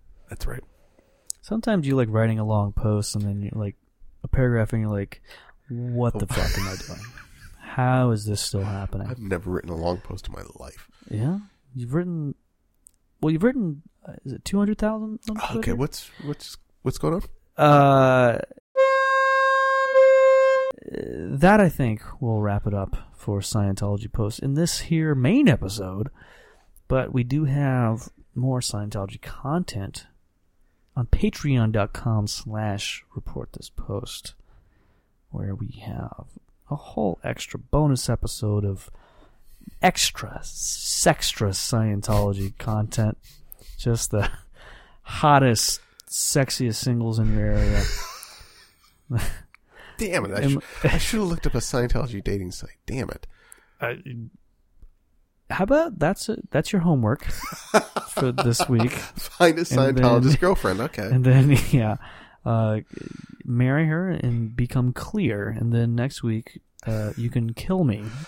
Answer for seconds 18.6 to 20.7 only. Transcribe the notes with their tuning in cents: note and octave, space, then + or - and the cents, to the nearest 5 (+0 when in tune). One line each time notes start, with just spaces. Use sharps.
C5 +40
C5 +25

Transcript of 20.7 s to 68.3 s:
that I think will wrap it up for Scientology posts in this here main episode. But we do have more Scientology content on patreon.com slash report this post where we have a whole extra bonus episode of extra sextra Scientology content. Just the hottest, sexiest singles in your area. Damn it! I, Am- sh- I should have looked up a Scientology dating site. Damn it! Uh, how about that's it? That's your homework for this week, Find a Scientologist then- girlfriend. Okay. and then yeah, uh, marry her and become clear, and then next week uh, you can kill me.